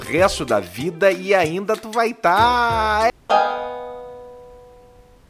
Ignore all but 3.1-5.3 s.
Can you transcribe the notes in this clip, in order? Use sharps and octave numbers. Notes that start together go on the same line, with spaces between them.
B3 D#5 F5 G5 G#5